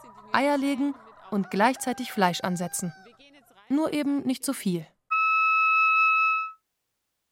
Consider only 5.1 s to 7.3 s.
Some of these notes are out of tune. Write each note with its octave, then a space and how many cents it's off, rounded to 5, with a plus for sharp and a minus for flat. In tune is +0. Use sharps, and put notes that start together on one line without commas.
E6 -30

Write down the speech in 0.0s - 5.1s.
Eier legen und gleichzeitig Fleisch ansetzen. Nur eben nicht so viel.